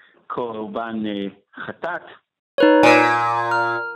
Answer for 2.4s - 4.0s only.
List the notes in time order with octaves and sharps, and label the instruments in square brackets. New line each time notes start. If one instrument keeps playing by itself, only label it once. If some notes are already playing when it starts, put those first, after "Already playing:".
[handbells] D#4 B4 C#5
[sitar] A#2 [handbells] G#5
[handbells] F6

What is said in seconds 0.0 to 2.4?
קורבן אה, חטאת,